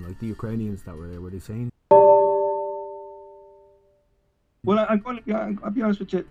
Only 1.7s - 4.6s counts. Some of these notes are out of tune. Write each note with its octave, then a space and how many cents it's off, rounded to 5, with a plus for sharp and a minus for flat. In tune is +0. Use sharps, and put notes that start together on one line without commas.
G4 +20 D5 +0 A5 +35